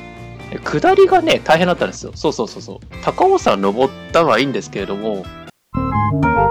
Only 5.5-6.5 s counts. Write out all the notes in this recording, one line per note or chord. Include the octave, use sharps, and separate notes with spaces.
D#1 C2 C4 C6 E6
D2 G#2 G#5 C6
F#2 D3
D#2 A#3 C#4 A#4
G1 G4 A4 F5